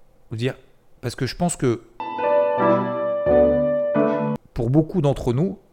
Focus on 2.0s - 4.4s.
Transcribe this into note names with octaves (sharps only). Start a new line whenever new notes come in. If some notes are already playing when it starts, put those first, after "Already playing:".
Already playing: A5 B5
B4
D5
B2 G3 E4 D5
D2 D3 B3 D5
D3 A3 D4 B4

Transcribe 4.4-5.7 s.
pour beaucoup d'entre nous,